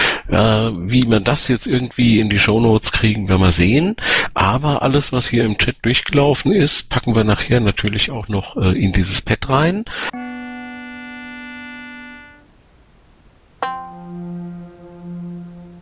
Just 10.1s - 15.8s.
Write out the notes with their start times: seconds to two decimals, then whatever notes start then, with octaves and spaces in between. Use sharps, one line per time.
10.13 B3 D4
13.62 F3 C4